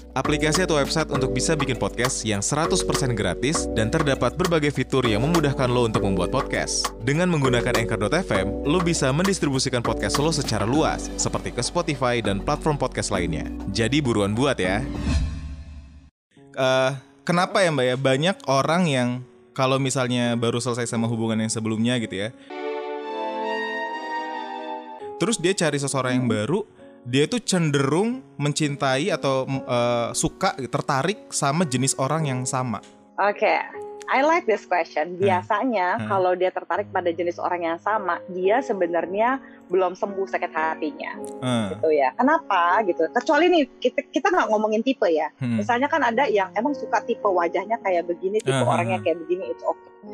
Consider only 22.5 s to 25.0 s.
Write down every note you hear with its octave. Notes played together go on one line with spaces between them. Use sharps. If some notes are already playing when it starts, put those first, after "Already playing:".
Already playing: D4 F#4 A4
A3 C4 E4 A5
A#5
B3 D#4 G4 A#5
A5